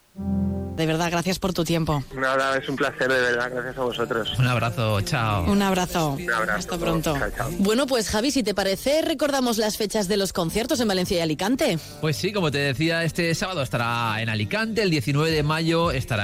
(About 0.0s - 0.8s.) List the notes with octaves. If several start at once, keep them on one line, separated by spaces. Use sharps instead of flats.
F2 C3 G3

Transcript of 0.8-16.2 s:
De verdad, gracias por tu tiempo. Nada, es un placer de verdad, gracias a vosotros. Un abrazo, chao. Un abrazo. Un abrazo. Hasta pronto. Chao, chao. Bueno, pues Javi, si te parece, recordamos las fechas de los conciertos en Valencia y Alicante. Pues sí, como te decía, este sábado estará en Alicante, el 19 de mayo estará